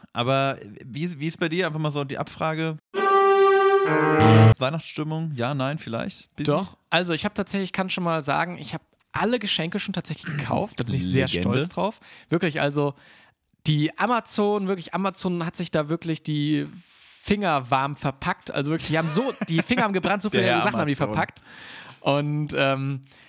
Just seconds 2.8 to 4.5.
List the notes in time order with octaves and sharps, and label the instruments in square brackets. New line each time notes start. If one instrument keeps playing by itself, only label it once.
[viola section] G4
[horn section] D3 D#3
[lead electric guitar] A2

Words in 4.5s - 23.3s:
Weihnachtsstimmung? Ja, nein, vielleicht? Busy? Doch. Also ich habe tatsächlich, kann schon mal sagen, ich habe alle Geschenke schon tatsächlich gekauft. Da bin ich sehr Legende. stolz drauf. Wirklich, also die Amazon, wirklich, Amazon hat sich da wirklich die Finger warm verpackt. Also wirklich, die haben so, die Finger haben gebrannt, so viele Sachen Amazon. haben die verpackt. Und ähm,